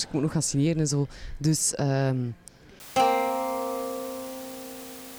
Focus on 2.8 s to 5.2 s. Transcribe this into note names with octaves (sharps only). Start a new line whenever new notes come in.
A#3 C4